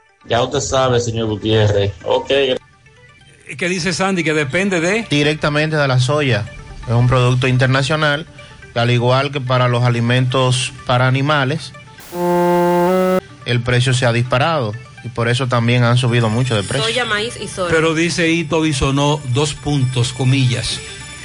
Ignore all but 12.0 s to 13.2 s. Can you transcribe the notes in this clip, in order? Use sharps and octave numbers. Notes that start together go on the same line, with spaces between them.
F3
F#3